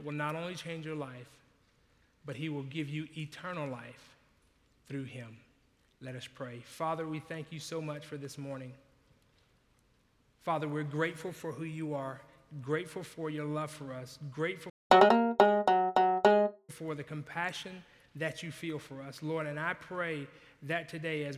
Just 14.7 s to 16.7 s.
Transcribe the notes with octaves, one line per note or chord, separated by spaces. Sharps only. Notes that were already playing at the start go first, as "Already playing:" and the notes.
F#3
G#3
A#3
G#3
F#3
F#3
G#3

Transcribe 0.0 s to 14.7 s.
will not only change your life, but he will give you eternal life through him. Let us pray. Father, we thank you so much for this morning. Father, we're grateful for who you are, grateful for your love for us, grateful